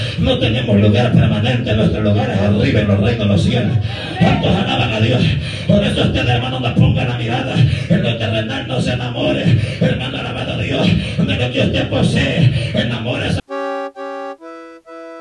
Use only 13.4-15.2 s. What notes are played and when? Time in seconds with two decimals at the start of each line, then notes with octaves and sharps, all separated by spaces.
13.50 C#4 G4 C#5 G5
13.96 C#4 G4 C#5 G5
14.40 E4 B4 E5
14.86 E4 B4 E5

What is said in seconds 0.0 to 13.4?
No tenemos lugar permanente, nuestro lugar es arriba en los reinos de los cielos. ¿Cuántos alaban a Dios? Por eso usted, hermano, no ponga la mirada en lo terrenal, no se enamore. Hermano, alabado a Dios, de lo que usted posee. Enamórese